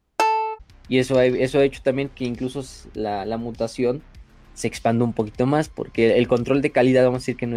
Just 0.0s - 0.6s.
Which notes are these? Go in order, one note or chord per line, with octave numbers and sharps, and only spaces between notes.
A4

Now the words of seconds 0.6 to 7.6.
Y eso ha, eso ha hecho también que incluso la, mutación se expanda un poquito más, porque el control de calidad, vamos a decir que no